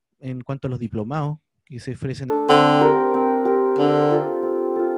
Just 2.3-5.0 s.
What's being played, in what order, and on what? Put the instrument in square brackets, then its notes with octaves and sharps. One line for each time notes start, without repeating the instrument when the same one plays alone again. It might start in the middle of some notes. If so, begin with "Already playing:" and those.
Already playing: [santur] A3 D4 A4
[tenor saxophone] D3 [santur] C4
[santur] G4 A#4
C4
G4 A#4
[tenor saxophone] D3 [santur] C4
[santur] F4 A4
C4
F4 A4